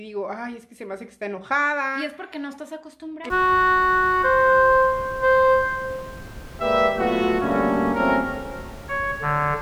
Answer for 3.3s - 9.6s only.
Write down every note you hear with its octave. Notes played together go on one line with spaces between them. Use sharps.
F#4
C5
C5
G#3 A#3 G4 B4 D5 E5
F#3 A3 B3 F4 F#4
D3 G3 A3 A#3 C#4
E2 F#3 A3 C4 C#4 A#4
C#5
D3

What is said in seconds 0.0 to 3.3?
digo, ay, es que se me hace que está enojada. Y es porque no estás acostumbrado.